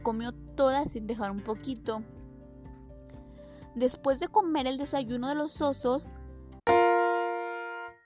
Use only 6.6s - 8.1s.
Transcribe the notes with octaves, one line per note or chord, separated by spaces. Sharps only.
F4 A#4